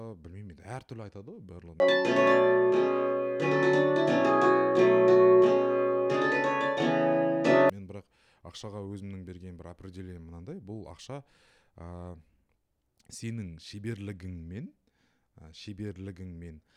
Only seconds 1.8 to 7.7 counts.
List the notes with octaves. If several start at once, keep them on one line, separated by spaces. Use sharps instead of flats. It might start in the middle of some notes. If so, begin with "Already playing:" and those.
Already playing: F#3 C#4 B5
A5
B2 A3 C#4 B4
C#5
D5
B2 G#3 C#4
D3 F#3 C#4 B4
A4
F#4
D4
E4
B2 F#3 C#4 D4
G#4
F#4
B2 F#3 A3
F#4
B2 G#3 C#4
C#3 G#3 D4 G#4
A4
B4
C#5
D5
C#3 E3 B3 F#5
C#3 F#3 B3 D4 E5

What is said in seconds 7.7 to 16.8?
Мен бірақ ақшаға өзімнің берген бір определением мынандай бұл ақша ә, сенің шеберлігіңмен ә, шеберлігіңмен